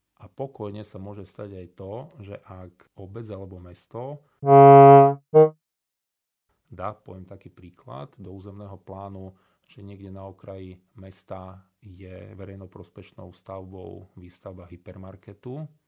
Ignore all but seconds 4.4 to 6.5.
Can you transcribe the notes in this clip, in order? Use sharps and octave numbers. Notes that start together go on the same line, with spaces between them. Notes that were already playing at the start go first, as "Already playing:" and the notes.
C#3
D#3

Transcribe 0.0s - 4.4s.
A pokojne sa môže stať aj to, že ak obec alebo mesto